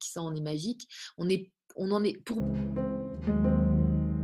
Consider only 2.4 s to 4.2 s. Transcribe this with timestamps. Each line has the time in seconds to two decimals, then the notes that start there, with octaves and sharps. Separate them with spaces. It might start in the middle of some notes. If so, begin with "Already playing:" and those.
Already playing: C#2 C#3 E3 G#3 C4
2.76 C4
3.10 D#2 D#3 F#3
3.27 G#3
3.44 C4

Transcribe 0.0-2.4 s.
ça en est magique. On est on en est, pour